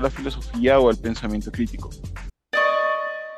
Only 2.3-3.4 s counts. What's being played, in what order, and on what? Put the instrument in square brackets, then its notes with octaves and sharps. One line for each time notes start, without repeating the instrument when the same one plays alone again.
[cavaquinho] D5 D#5 C#6